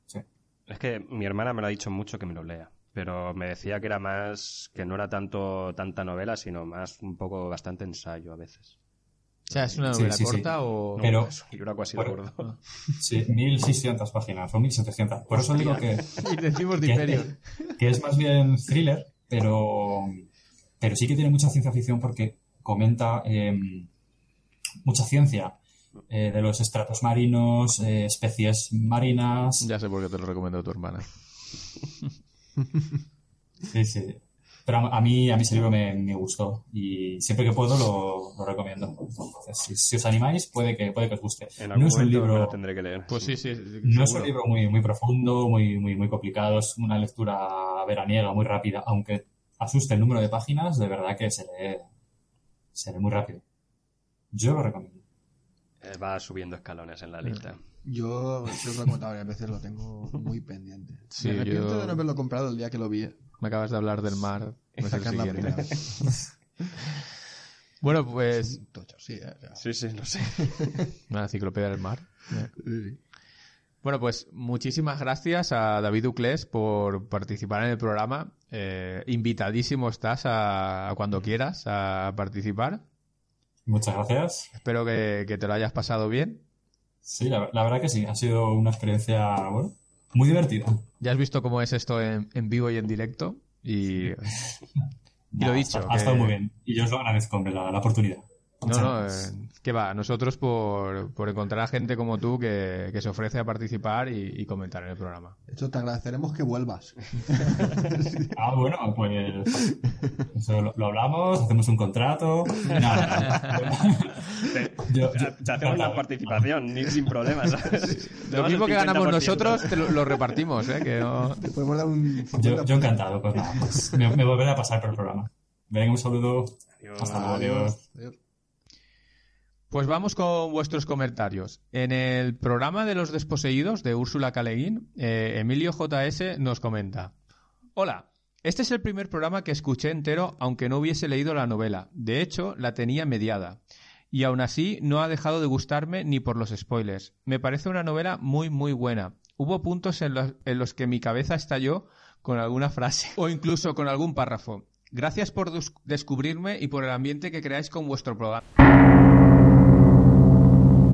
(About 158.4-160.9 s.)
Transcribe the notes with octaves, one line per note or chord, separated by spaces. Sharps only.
F#1 C2 B2 C#4